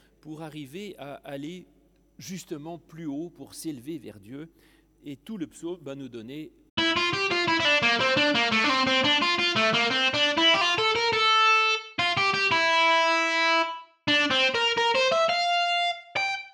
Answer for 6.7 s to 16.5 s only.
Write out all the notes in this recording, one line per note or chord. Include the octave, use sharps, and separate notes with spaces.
E4
F4
G4
F4
E4
E4
D4
A#3
C4
D4
A#3
A3
D4
C4
C4
D4
F4
F4
A3
A#3
C4
D4
E4
G4
F4
A4
A#4
A4
F4
G4
G4
E4
D4
C4
A#4
A#4
C5
E5
F5
G5